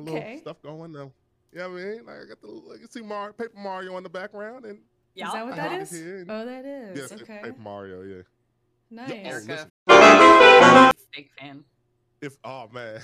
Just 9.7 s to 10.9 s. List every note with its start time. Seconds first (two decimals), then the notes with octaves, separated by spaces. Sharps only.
9.89 D2 F#3 F4 G4 A#4 D5
10.01 G2 A3 G#4 E5
10.19 C4 E4 G#4
10.40 C4 G4 A4 B4
10.60 B2 F3 C#4
10.74 C4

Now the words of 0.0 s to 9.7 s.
little stuff going now. Yeah, you know what I mean, like I got the like, you see Mario, Paper Mario in the background, and Yeah. Is that what I that have is? Oh, that is. yes, okay. Paper Mario, yeah. Nice. Oh, Erica, listen.